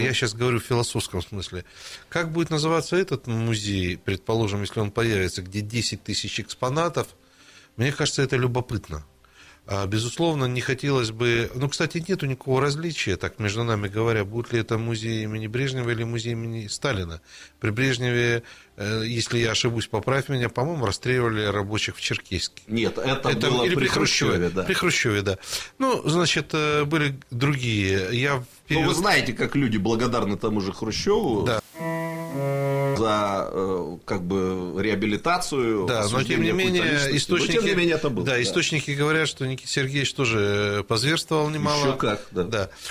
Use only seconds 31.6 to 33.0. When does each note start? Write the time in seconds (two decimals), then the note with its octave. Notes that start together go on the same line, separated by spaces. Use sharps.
31.76 E3
32.31 C#3